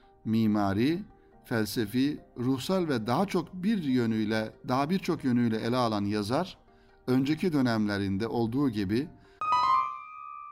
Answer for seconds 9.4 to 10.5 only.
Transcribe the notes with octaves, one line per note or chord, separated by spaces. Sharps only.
D#6
B5
C6
D6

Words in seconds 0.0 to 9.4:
mimari, felsefi, ruhsal ve daha çok bir yönüyle, daha birçok yönüyle ele alan yazar, önceki dönemlerinde olduğu gibi,